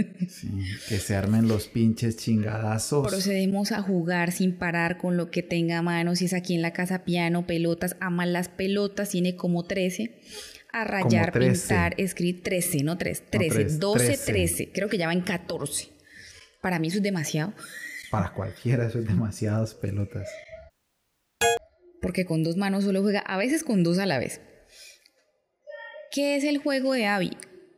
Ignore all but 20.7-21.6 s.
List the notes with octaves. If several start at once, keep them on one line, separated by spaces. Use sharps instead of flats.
A#4 F5 G#5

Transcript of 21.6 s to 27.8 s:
Porque con dos manos solo juega, a veces con dos a la vez. ¿Qué es el juego de Abby?